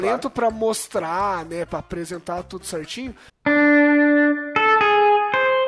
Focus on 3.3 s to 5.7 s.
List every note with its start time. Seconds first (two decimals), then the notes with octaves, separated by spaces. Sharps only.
3.46 D4
4.56 A4
4.81 G#4
5.34 C5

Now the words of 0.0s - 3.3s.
lento pra mostrar, né, Pra apresentar tudo certinho,